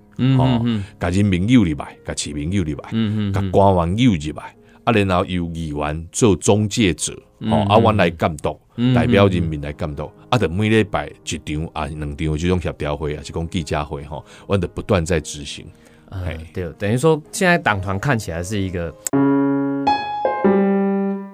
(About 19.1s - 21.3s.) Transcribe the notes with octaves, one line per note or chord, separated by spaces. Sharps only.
C#3
G#5
C5
G3